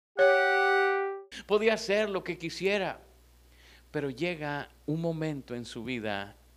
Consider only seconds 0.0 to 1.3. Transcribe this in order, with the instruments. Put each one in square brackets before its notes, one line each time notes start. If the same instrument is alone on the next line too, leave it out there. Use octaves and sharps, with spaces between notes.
[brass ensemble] G4 [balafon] C#5 [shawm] F#5